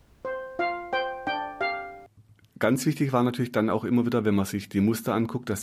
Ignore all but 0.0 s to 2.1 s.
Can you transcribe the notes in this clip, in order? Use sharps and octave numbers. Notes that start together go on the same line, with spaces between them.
C5
F4 F5
C5 G5
D4 G5
G4 F5